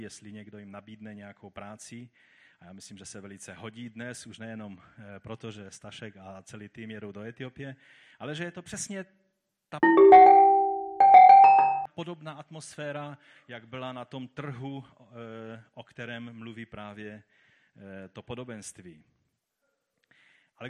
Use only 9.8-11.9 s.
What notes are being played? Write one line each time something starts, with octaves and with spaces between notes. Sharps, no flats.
E4
G4
F#5
G5
G5
F#5
G5
A#5
A#5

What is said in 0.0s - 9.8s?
jestli někdo jim nabídne nějakou práci. A já myslím, že se velice hodí dnes, už nejenom eh, proto, že Stašek a celý tým jedou do Etiopie, ale že je to přesně ta